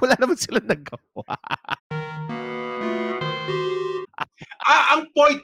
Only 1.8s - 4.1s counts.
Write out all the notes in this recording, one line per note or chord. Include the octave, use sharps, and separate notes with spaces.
D#3 A#4
B2 A#3
A3 F4
D#3 C5
F#4 G4 C6